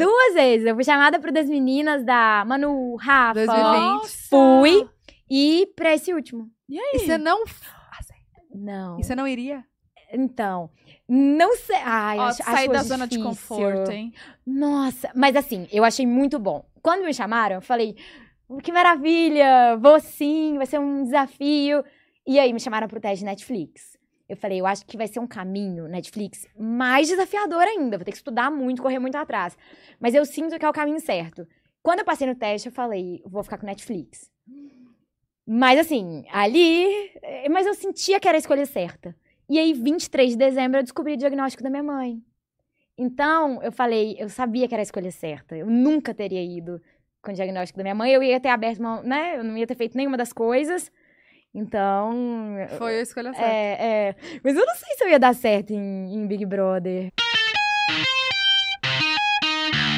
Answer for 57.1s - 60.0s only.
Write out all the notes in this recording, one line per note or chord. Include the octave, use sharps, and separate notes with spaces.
A#4
A4
G#5
D#3
C5
G5
C3
D#4
G#5
D#4
D2